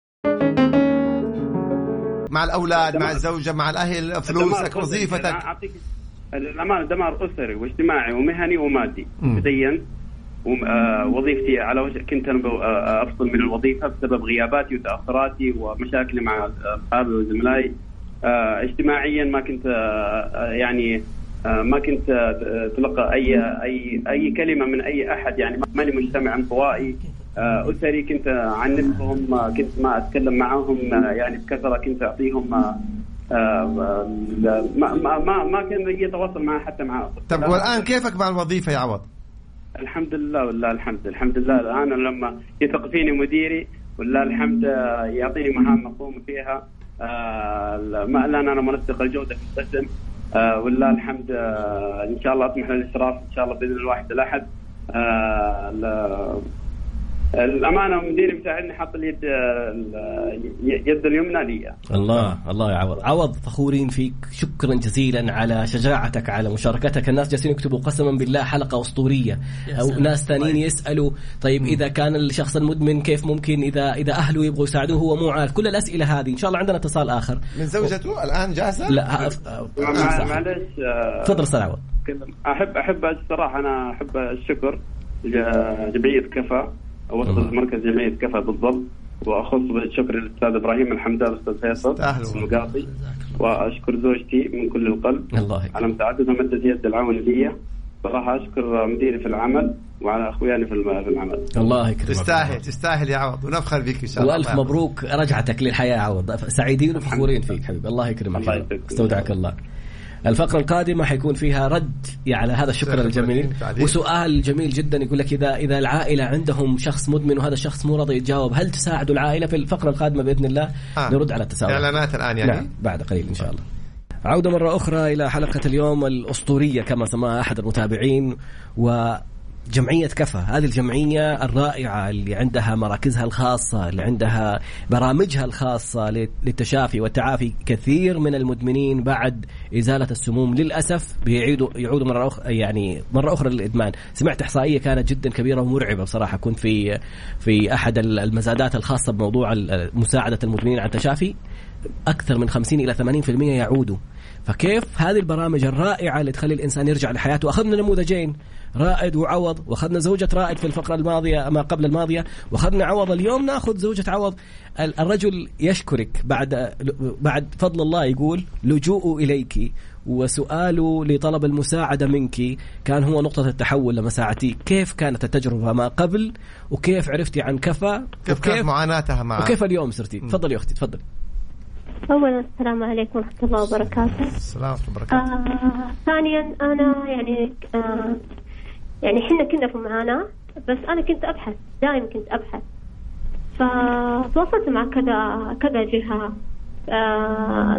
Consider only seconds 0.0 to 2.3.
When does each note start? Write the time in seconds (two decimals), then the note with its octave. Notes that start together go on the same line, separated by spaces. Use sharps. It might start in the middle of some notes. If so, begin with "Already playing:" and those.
0.24 G#3 D4
0.40 D#3 C#4
0.57 D#2 C4
0.73 D#3 C#4
0.90 D#2
1.05 D#2
1.22 A3
1.38 C#3
1.54 F#3
1.70 C#4
1.86 A3
2.03 A3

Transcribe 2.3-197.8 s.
مع الأولاد دمار. مع الزوجة مع الأهل فلوسك وظيفتك. أعطيك الأمانة دمار أسري واجتماعي ومهني ومادي. آه، وظيفتي على وجه كنت أنا آه، أفصل من الوظيفة بسبب غياباتي وتأخراتي ومشاكلي مع أصحابي وزملائي. آه، اجتماعيا ما كنت يعني ما كنت تلقى اي اي أي كلمة من أي أحد يعني ماني مجتمع انطوائي. أسري كنت عنفهم كنت ما أتكلم معهم يعني بكثرة كنت أعطيهم ما ما ما كان يتواصل معه حتى مع طيب والآن كيفك مع الوظيفة يا عوض؟ الحمد لله والله الحمد. الحمد لله الآن لما يثق فيني مديري والله الحمد يعطيني مهام أقوم فيها. آه الآن أنا منسق الجودة في القسم. آه والله الحمد آه إن شاء الله أطمح للاشراف إن شاء الله بإذن الواحد الأحد. آه الأمانة مديري مساعدني حاط اليد يد اليمنى لي. الله الله يا عوض عوض فخورين فيك. شكرا جزيلا على شجاعتك على مشاركتك. الناس جالسين يكتبوا قسما بالله حلقة أسطورية. أو ناس ثانيين طيب. يسألوا طيب إذا كان الشخص المدمن كيف ممكن؟ إذا إذا أهله يبغوا يساعدوه هو مو عارف. كل الأسئلة هذه إن شاء الله عندنا اتصال آخر. من زوجته؟ الآن جاهزة؟ لا معلش تفضل أستاذ عوض. أحب أحب الصراحة أنا أحب الشكر جمعيه كفا اوصل مركز جمعية كفى بالضبط. وأخص بالشكر للأستاذ إبراهيم الحمدان الاستاذ فيصل المقاطي. وأشكر زوجتي من كل القلب. الله على مساعدتها ومدة يد العون لي. صراحة أشكر مديري في العمل وعلى اخواني في العمل. الله يكرمك. تستاهل تستاهل يا عوض. ونفخر بك إن شاء الله. وألف مبروك. رجعتك للحياة يا عوض. سعيدين وفخورين فيك حبيبي. الله يكرمك. الله يكرمك استودعك الله. الفقرة القادمة حيكون فيها رد على هذا الشكر الجميل وسؤال جميل جدا يقول لك إذا إذا العائلة عندهم شخص مدمن وهذا الشخص مو راضي يتجاوب هل تساعدوا العائلة في الفقرة القادمة بإذن الله؟ آه. نرد على التساؤل. إعلانات الآن يعني؟ نعم بعد قليل إن شاء الله. عودة مرة أخرى إلى حلقة اليوم الأسطورية كما سماها أحد المتابعين و جمعية كفى هذه الجمعية الرائعة اللي عندها مراكزها الخاصة اللي عندها برامجها الخاصة للتشافي والتعافي كثير من المدمنين بعد إزالة السموم للأسف بيعيدوا يعودوا مرة أخرى يعني مرة أخرى للإدمان. سمعت إحصائية كانت جدا كبيرة ومرعبة بصراحة كنت في في أحد المزادات الخاصة بموضوع مساعدة المدمنين على التشافي أكثر من 50 إلى 80% يعودوا. فكيف؟ هذه البرامج الرائعة اللي تخلي الإنسان يرجع لحياته. أخذنا نموذجين رائد وعوض وأخذنا زوجة رائد في الفقرة الماضية ما قبل الماضية وأخذنا عوض. اليوم نأخذ زوجة عوض. الرجل يشكرك بعد بعد فضل الله يقول لجوء إليك وسؤاله لطلب المساعدة منك. كان هو نقطة التحول لما ساعدتيه. كيف كانت التجربة ما قبل؟ وكيف عرفتي عن كفى؟ كيف كانت معاناتها معه وكيف اليوم صرتي؟ تفضلي يا أختي تفضلي أولا السلام عليكم ورحمة الله وبركاته. السلام ورحمة الله وبركاته. آه ثانيا أنا يعني آه يعني إحنا كنا في معاناة بس أنا كنت أبحث دائما كنت أبحث. فتواصلت مع كذا كذا جهة. آه